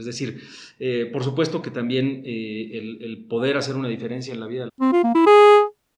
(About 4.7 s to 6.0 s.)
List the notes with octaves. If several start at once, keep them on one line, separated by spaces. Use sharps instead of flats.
C4
F4
A#3
E4
G#4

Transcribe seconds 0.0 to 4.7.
Es decir, eh, por supuesto que también eh, el, poder hacer una diferencia en la vida de